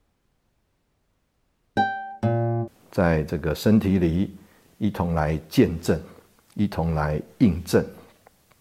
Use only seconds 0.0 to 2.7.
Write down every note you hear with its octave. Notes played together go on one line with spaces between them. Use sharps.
G5
A#2